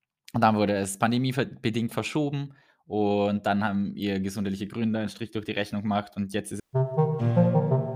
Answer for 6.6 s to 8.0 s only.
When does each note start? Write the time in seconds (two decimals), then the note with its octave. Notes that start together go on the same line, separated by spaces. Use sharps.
6.75 C3
6.97 D#3
7.20 A#2
7.37 F3
7.54 D#3
7.71 C3